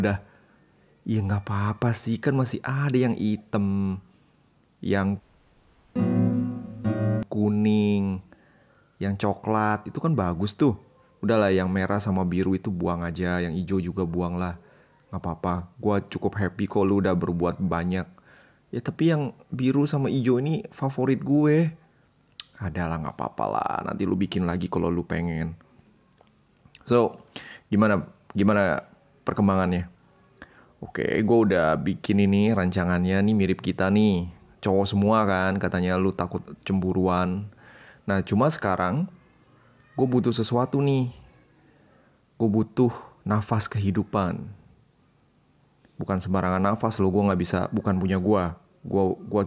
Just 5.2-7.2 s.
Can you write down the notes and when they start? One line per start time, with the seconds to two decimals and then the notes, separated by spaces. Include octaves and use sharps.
5.95 A2 F#3 B3
6.84 A2 G3 D#4